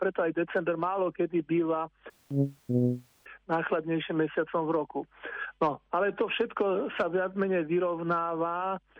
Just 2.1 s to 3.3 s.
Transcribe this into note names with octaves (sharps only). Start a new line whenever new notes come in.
C#3
B2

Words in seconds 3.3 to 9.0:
najchladnejším mesiacom v roku. No, ale to všetko sa viac menej vyrovnáva